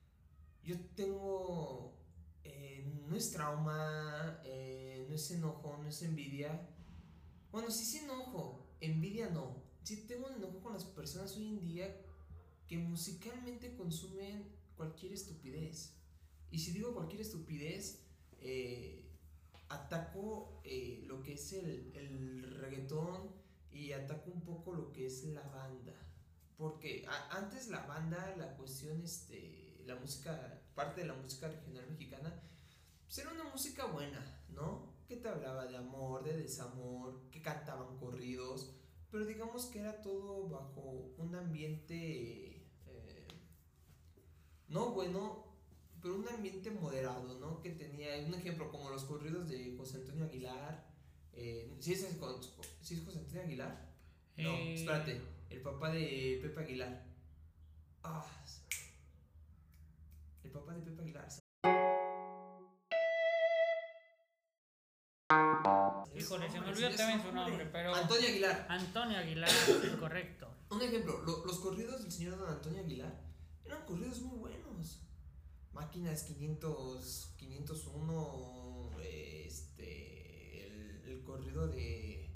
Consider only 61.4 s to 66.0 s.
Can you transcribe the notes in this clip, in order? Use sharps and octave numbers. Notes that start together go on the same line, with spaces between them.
F#3 G#4 F#5
E5
D#3
G2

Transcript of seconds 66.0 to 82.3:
Híjole, se me olvidó también su nombre, pero. Antonio Aguilar. Antonio Aguilar, correcto. Un ejemplo, los corridos del señor don Antonio Aguilar eran corridos muy buenos. Máquinas 500, 501, este, el, el corrido de...